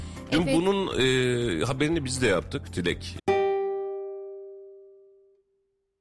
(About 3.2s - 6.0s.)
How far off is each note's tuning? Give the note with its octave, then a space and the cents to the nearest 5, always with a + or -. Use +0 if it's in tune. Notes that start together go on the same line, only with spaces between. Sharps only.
G4 +0 D#5 -25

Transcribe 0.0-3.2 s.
Dün evet. bunun e, haberini biz de yaptık Dilek.